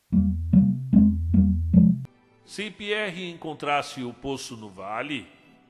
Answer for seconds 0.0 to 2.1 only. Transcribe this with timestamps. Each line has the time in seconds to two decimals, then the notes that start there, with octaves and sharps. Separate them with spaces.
0.12 E2 G3 A#3
0.53 C3 G3 A#3
0.93 E2 G#3 C4
1.33 E2 G3 A#3
1.73 C3 F3 G#3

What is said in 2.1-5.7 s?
Se Pierre encontrasse o poço no vale,